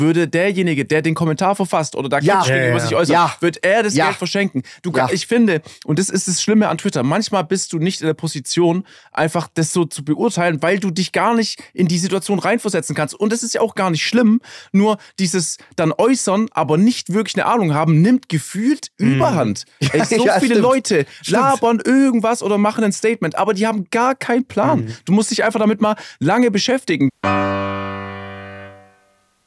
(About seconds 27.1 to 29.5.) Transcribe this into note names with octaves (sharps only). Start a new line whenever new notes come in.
G2 D5 F#5 D#6 D#7